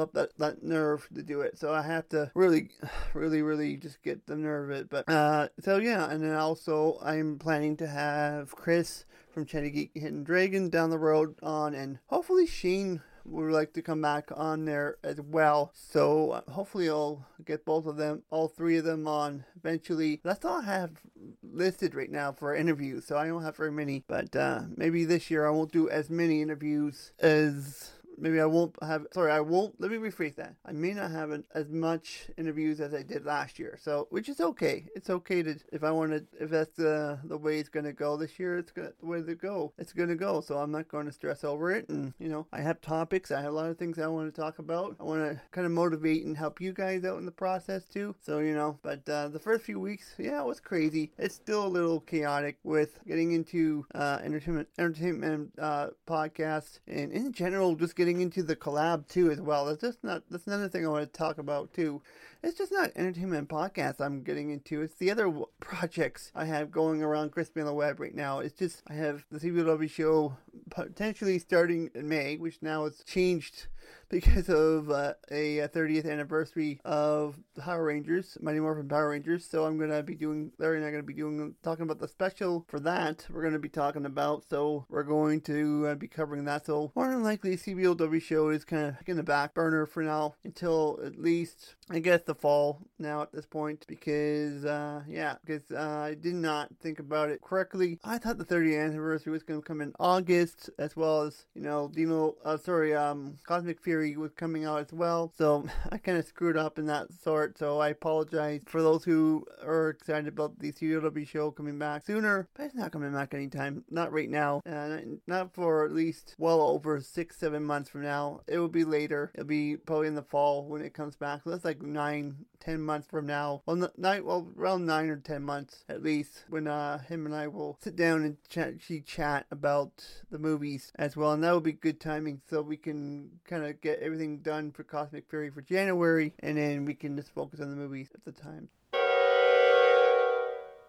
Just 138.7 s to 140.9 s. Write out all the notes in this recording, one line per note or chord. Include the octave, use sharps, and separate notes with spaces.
G4 A#4 B4 C#5 D#5 F#5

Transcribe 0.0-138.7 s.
up that, that nerve to do it. So I have to really really really just get the nerve of it. But uh, so yeah, and then also I'm planning to have Chris from Chatty Geek Hidden Dragon down the road on, and hopefully Shane would like to come back on there as well. So hopefully I'll get both of them, all three of them on eventually. That's all I have listed right now for interviews, so I don't have very many. But uh, maybe this year I won't do as many interviews as maybe I won't have. Sorry, I won't. Let me rephrase that. I may not have an, as much interviews as I did last year. So, which is okay. It's okay to if I want to. If that's the the way it's gonna go this year, it's gonna the way to go. It's gonna go. So I'm not going to stress over it. And you know, I have topics. I have a lot of things I want to talk about. I want to kind of motivate and help you guys out in the process too. So you know, but uh, the first few weeks, yeah, it was crazy. It's still a little chaotic with getting into uh, entertainment entertainment uh, podcasts and in general just getting into the collab too as well. That's just not that's another thing I want to talk about too. It's just not entertainment podcasts I'm getting into. It's the other projects I have going around Crispy on the web right now. It's just I have the CBW show potentially starting in May, which now has changed because of uh, a 30th anniversary of the Power Rangers, Mighty Morphin Power Rangers. So I'm gonna be doing Larry and I'm gonna be doing talking about the special for that. We're gonna be talking about. So we're going to uh, be covering that. So more than likely CBLW show is kind of in the back burner for now until at least I guess the fall now at this point because uh, yeah because uh, I did not think about it correctly. I thought the 30th anniversary was going to come in August as well as you know Dino uh, sorry um Cosmic Fury was coming out as well. So I kind of screwed up in that sort. So I apologize for those who are excited about the CW show coming back sooner, but it's not coming back anytime. Not right now, and not for at least well over six seven months from now. It will be later. It'll be probably in the fall when it comes back. That's like nine, ten months from now. Well, nine, well, around nine or ten months at least, when uh, him and I will sit down and chat, she chat about the movies as well, and that will be good timing, so we can kind of get everything done for Cosmic Fury for January, and then we can just focus on the movies at the time.